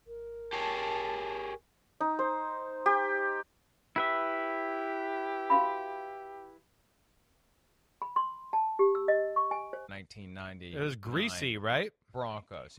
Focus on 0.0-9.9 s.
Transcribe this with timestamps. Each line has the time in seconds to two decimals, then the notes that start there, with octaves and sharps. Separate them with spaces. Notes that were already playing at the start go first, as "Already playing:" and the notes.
0.07 G#1 A#4
0.53 G4 G#4 C#5 A5
2.00 D#4
2.19 C5
2.86 G4
3.96 E4 G4 B4 E5
5.50 F#4 F5 B5
8.02 B5
8.16 C6
8.53 A5
8.79 G4
8.95 E6
9.08 D#5
9.36 C#6
9.51 G#5
9.73 C5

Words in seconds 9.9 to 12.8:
1990. It was Griese, right? Broncos.